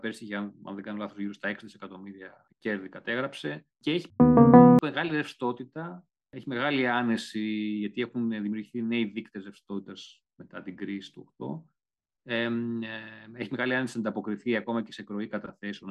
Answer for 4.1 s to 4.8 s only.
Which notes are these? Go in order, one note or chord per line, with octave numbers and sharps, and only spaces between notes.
D#2 B3
C#3 A#3
F3 B3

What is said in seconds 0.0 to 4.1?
Πέρσι, αν δεν κάνω λάθος, γύρω στα 6 δισεκατομμύρια κέρδη κατέγραψε και έχει